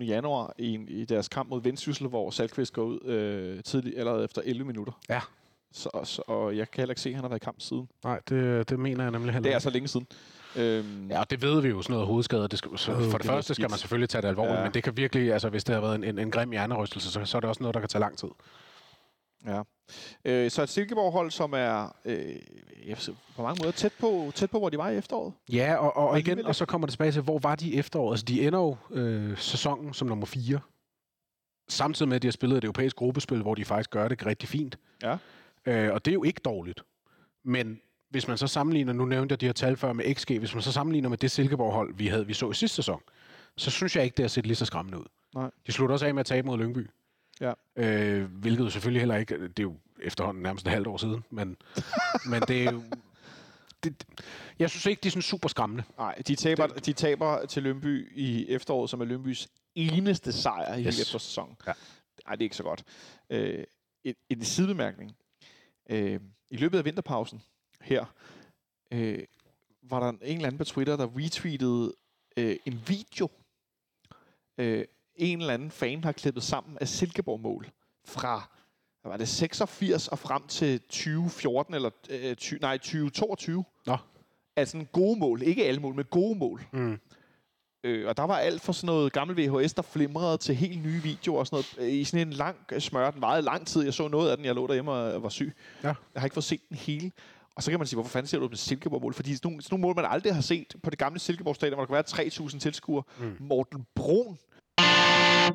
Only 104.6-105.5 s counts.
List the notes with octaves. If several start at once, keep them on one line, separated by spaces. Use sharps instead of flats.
F3 D4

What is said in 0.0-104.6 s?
januar i, i deres kamp mod Vendsyssel, hvor Salkvist går ud øh, tidligt, allerede efter 11 minutter. Ja. Så, så, og jeg kan heller ikke se, at han har været i kamp siden. Nej, det, det mener jeg nemlig heller Det er ikke. så længe siden. Øhm, Ja, det ved vi jo, sådan noget hovedskader. Det skal, så Øh, for det det første skal man selvfølgelig tage det alvorligt, ja. men det kan virkelig, altså hvis det har været en, en, en grim hjernerystelse, så, så er det også noget, der kan tage lang tid. Ja. Øh, så et Silkeborg-hold, som er øh, sige, på mange måder tæt på, tæt på, hvor de var i efteråret. Ja, og, og, og igen, og så kommer det tilbage til, hvor var de i efteråret? Altså, de ender jo øh, sæsonen som nummer 4. Samtidig med, at de har spillet et europæisk gruppespil, hvor de faktisk gør det rigtig fint. Ja. Øh, og det er jo ikke dårligt. Men hvis man så sammenligner, nu nævnte jeg de her tal før med XG, hvis man så sammenligner med det Silkeborg-hold, vi, havde, vi så i sidste sæson, så synes jeg ikke, det har set lige så skræmmende ud. Nej. De slutter også af med at tabe mod Lyngby. Ja. Øh, hvilket jo selvfølgelig heller ikke, det er jo efterhånden nærmest et halvt år siden, men, men det er jo, det, jeg synes ikke, de er sådan super skræmmende. Nej, de taber, de taber til Lønby i efteråret, som er Lønbys eneste sejr i yes. Hele efterårssæsonen. Ja. Nej, det er ikke så godt. Øh, en, en sidebemærkning. Øh, I løbet af vinterpausen her, øh, var der en eller anden på Twitter, der retweetede øh, en video. Øh, en eller anden fan har klippet sammen af Silkeborg-mål fra hvad var det 86 og frem til 2014 eller øh, 20, nej 2022 Nå, af sådan gode mål. Ikke alle mål, men gode mål. Mm. Øh, og der var alt fra sådan noget gammel VHS, der flimrede til helt nye videoer og sådan noget. øh, I sådan en lang øh, smør. Den varede lang tid. Jeg så noget af den. Jeg lå derhjemme og var syg. Ja. Jeg har ikke fået set den hele. Og så kan man sige, hvorfor fanden ser du med Silkeborg-mål? Fordi sådan nogle, sådan nogle mål, man aldrig har set på det gamle Silkeborg-stadion, hvor der kan være 3.000 tilskuere. Mm. Morten Brun,